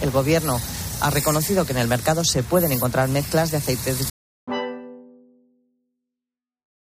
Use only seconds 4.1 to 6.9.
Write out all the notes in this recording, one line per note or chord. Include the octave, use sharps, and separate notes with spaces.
B3 G4 D5 A5 B5